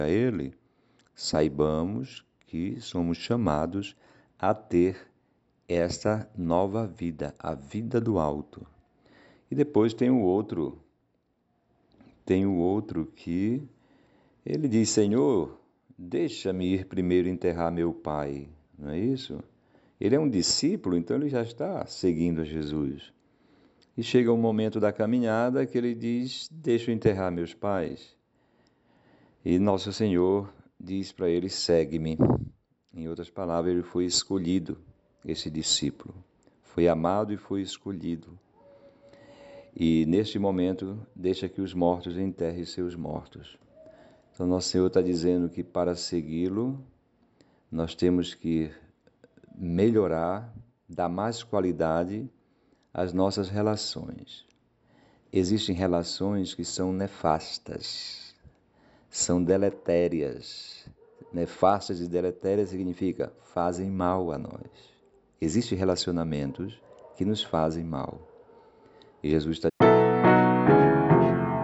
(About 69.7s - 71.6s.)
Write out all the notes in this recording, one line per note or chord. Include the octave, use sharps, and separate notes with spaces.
B2 F#3 B3 E4 A4
B2 F#3 B3 D#4 F#4
D2 C#3 E3 G#3 C#4
E2 C3 F3 A3